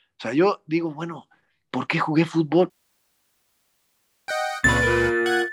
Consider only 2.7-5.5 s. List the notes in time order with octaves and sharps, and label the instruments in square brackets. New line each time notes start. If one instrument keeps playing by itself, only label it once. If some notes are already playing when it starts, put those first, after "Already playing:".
[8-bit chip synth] D#5 F#5 G5
[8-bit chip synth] C#2 A#2 B4 [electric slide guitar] C4 C#4 D5 [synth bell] A6
[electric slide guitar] F4 A#4
[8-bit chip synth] F#5 F#6 G#6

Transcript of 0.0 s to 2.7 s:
O sea, yo digo, bueno, ¿por qué jugué fútbol?